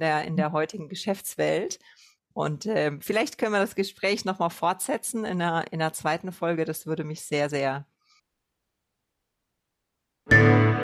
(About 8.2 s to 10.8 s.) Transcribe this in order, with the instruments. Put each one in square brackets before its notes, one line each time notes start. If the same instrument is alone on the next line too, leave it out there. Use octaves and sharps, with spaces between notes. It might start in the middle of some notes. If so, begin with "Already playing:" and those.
[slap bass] A2 [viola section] D3 B3 [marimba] A6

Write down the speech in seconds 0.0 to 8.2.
der, in der mhm. heutigen Geschäftswelt. Und äh, vielleicht können wir das Gespräch nochmal fortsetzen in einer, in einer zweiten Folge. Das würde mich sehr, sehr